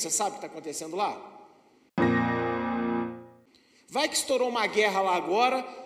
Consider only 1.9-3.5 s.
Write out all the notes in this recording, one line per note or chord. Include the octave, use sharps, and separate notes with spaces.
F2 A#2 A#6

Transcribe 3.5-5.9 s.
Vai que estourou uma guerra lá agora,